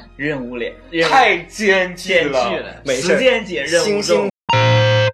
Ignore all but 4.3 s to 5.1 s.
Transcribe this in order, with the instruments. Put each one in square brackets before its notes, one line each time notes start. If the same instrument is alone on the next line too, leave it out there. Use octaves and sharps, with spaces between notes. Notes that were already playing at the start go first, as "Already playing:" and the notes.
[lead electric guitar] C5 A#5